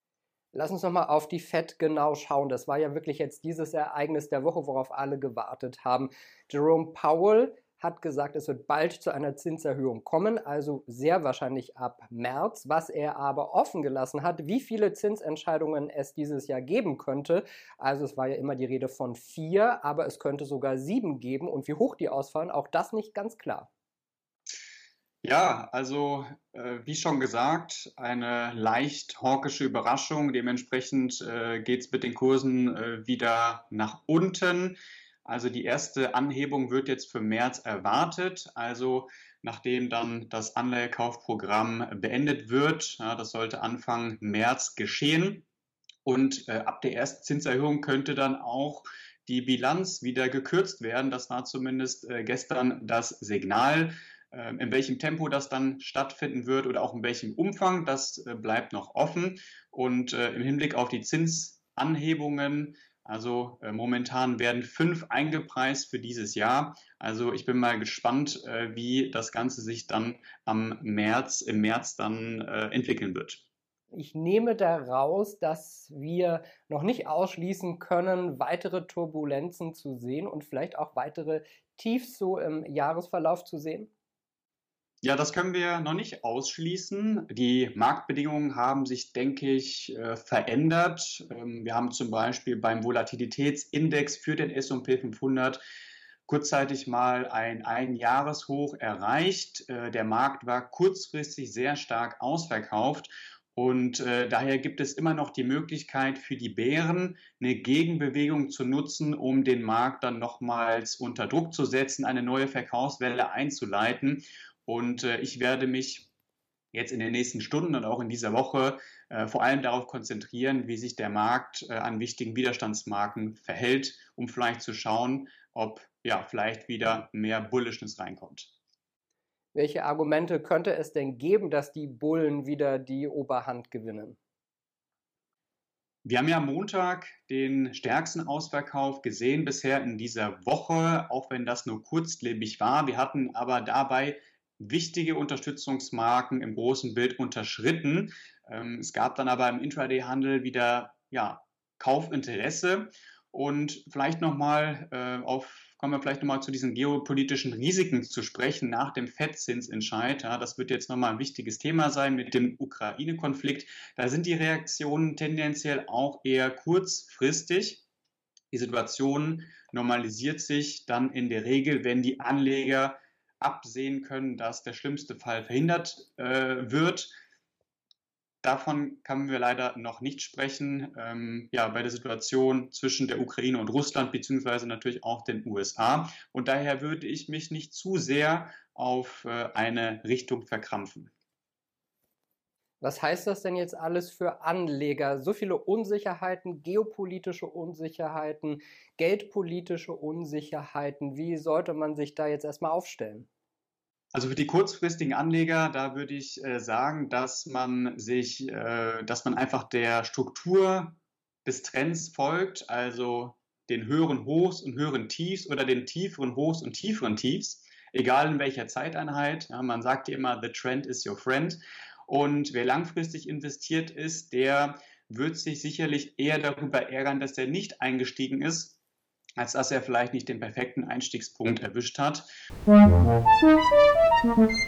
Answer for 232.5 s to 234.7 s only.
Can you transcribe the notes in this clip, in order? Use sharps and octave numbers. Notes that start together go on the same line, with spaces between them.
G#3
F2
A#2
A5
D#4
B5
D5
E5
A#5
A#3
A3
C7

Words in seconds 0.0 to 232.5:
Lass uns nochmal auf die FED genau schauen. Das war ja wirklich jetzt dieses Ereignis der Woche, worauf alle gewartet haben. Jerome Powell hat gesagt, es wird bald zu einer Zinserhöhung kommen, also sehr wahrscheinlich ab März. Was er aber offen gelassen hat, wie viele Zinsentscheidungen es dieses Jahr geben könnte. Also es war ja immer die Rede von vier, aber es könnte sogar sieben geben. Und wie hoch die ausfallen, auch das nicht ganz klar. Ja, also äh, wie schon gesagt, eine leicht hawkische Überraschung. Dementsprechend äh, geht es mit den Kursen äh, wieder nach unten. Also die erste Anhebung wird jetzt für März erwartet. Also nachdem dann das Anleihekaufprogramm beendet wird, ja, das sollte Anfang März geschehen. Und äh, ab der ersten Zinserhöhung könnte dann auch die Bilanz wieder gekürzt werden. Das war zumindest äh, gestern das Signal. Ähm, in welchem Tempo das dann stattfinden wird oder auch in welchem Umfang, das äh, bleibt noch offen. Und äh, im Hinblick auf die Zinsanhebungen, also äh, momentan werden fünf eingepreist für dieses Jahr. Also ich bin mal gespannt, wie das Ganze sich dann am März, im März dann entwickeln wird. Ich nehme daraus, dass wir noch nicht ausschließen können, weitere Turbulenzen zu sehen und vielleicht auch weitere Tiefs so im Jahresverlauf zu sehen. Ja, das können wir noch nicht ausschließen. Die Marktbedingungen haben sich, denke ich, äh, verändert. Ähm, wir haben zum Beispiel beim Volatilitätsindex für den S&P 500 kurzzeitig mal ein Einjahreshoch erreicht. Äh, der Markt war kurzfristig sehr stark ausverkauft und äh, daher gibt es immer noch die Möglichkeit für die Bären eine Gegenbewegung zu nutzen, um den Markt dann nochmals unter Druck zu setzen, eine neue Verkaufswelle einzuleiten. Und äh, ich werde mich jetzt in den nächsten Stunden und auch in dieser Woche äh, vor allem darauf konzentrieren, wie sich der Markt äh, an wichtigen Widerstandsmarken verhält, um vielleicht zu schauen, ob ja vielleicht wieder mehr Bullishness reinkommt. Welche Argumente könnte es denn geben, dass die Bullen wieder die Oberhand gewinnen? Wir haben ja Montag den stärksten Ausverkauf gesehen bisher in dieser Woche, auch wenn das nur kurzlebig war. Wir hatten aber dabei wichtige Unterstützungsmarken im großen Bild unterschritten. Ähm, es gab dann aber im Intraday-Handel wieder ja, Kaufinteresse und vielleicht nochmal äh, auf kommen wir vielleicht nochmal zu diesen geopolitischen Risiken zu sprechen nach dem Fettzinsentscheid. Ja, das wird jetzt nochmal ein wichtiges Thema sein mit dem Ukraine-Konflikt. Da sind die Reaktionen tendenziell auch eher kurzfristig. Die Situation normalisiert sich dann in der Regel, wenn die Anleger absehen können, dass der schlimmste Fall verhindert äh, wird. Davon können wir leider noch nicht sprechen. Ähm, ja, bei der Situation zwischen der Ukraine und Russland beziehungsweise natürlich auch den USA. Und daher würde ich mich nicht zu sehr auf äh, eine Richtung verkrampfen. Was heißt das denn jetzt alles für Anleger? So viele Unsicherheiten, geopolitische Unsicherheiten, geldpolitische Unsicherheiten. Wie sollte man sich da jetzt erstmal aufstellen? Also für die kurzfristigen Anleger, da würde ich äh, sagen, dass man sich, äh, dass man einfach der Struktur des Trends folgt, also den höheren Hochs und höheren Tiefs oder den tieferen Hochs und tieferen Tiefs, egal in welcher Zeiteinheit. Ja, man sagt ja immer, the trend is your friend. Und wer langfristig investiert ist, der wird sich sicherlich eher darüber ärgern, dass er nicht eingestiegen ist, als dass er vielleicht nicht den perfekten Einstiegspunkt erwischt hat.